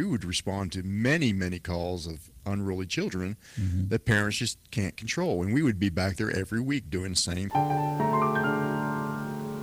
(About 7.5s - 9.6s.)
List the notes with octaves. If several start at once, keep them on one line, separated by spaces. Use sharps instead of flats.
A5
D3 G5
G5
A5
A3 A#5
C6
D6
G6
D3 F6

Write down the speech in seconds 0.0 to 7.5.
would respond to many many calls of unruly children Mhm. that parents just can't control, and we would be back there every week doing the same